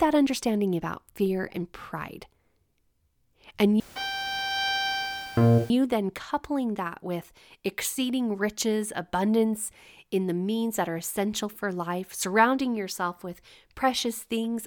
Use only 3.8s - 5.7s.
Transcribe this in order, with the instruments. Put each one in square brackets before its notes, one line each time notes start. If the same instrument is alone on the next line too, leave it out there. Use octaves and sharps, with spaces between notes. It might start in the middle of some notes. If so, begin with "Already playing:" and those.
[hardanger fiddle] G5
[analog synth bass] A#2